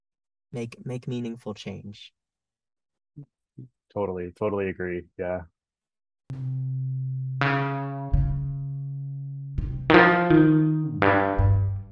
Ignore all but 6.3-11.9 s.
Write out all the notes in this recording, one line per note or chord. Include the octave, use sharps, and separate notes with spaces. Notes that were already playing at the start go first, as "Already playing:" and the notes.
Already playing: C3
C#3
C#3
C3
D#3
F3
D#3
F2
G2
G2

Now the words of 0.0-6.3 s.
make make meaningful change. Totally totally agree. Yeah.